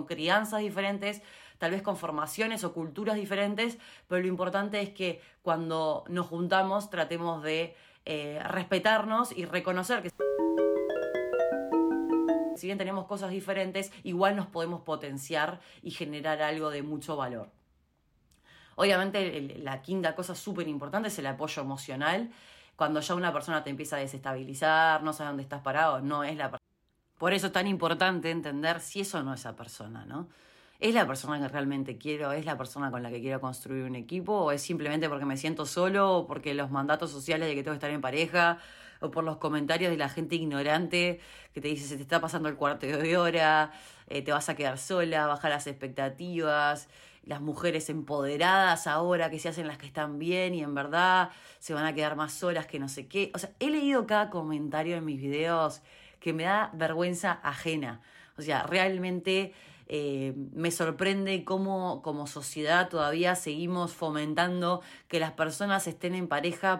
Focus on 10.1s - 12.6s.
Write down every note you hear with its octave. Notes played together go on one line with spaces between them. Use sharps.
G#4 C#5
E4
G#4 C#5
F#4
D#5
B4
D#5
F#4 D#5
B4
E5
C#4
E4 A#4
C#4
E4 A#4
D#4 E5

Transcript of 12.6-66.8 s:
si bien tenemos cosas diferentes, igual nos podemos potenciar y generar algo de mucho valor. Obviamente la quinta cosa súper importante es el apoyo emocional. Cuando ya una persona te empieza a desestabilizar, no sabe dónde estás parado, no es la persona. Por eso es tan importante entender si eso no es esa persona, ¿no? ¿Es la persona que realmente quiero? ¿Es la persona con la que quiero construir un equipo? ¿O es simplemente porque me siento solo? ¿O porque los mandatos sociales de que tengo que estar en pareja? ¿O por los comentarios de la gente ignorante que te dice se te está pasando el cuarto de hora? Eh, ¿Te vas a quedar sola? ¿Baja las expectativas? Las mujeres empoderadas ahora que se hacen las que están bien y en verdad se van a quedar más solas que no sé qué. O sea, he leído cada comentario en mis videos que me da vergüenza ajena. O sea, realmente eh, me sorprende cómo como sociedad todavía seguimos fomentando que las personas estén en pareja